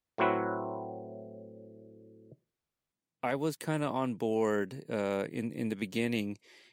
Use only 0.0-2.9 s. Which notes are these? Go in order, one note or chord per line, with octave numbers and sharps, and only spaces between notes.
A2 F#3 C4 E4 F#4 B4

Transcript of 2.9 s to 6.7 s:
I was kind of on board uh, in in the beginning,